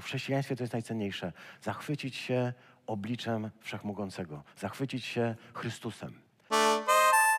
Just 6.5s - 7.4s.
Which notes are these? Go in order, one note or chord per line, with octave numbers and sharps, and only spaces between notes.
A3 D4
C5 D#5
A5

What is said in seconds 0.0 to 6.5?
w chrześcijaństwie to jest najcenniejsze. Zachwycić się obliczem Wszechmogącego, zachwycić się Chrystusem.